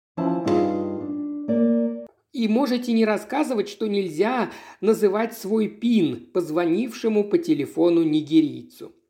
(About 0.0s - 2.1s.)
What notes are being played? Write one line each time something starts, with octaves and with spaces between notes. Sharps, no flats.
E3 F3 C#4 E4 C5 A5
G2 D#4 F4 F#4 G#4 F5
D4
A#3 D5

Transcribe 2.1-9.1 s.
И можете не рассказывать, что нельзя называть свой пин позвонившему по телефону нигерийцу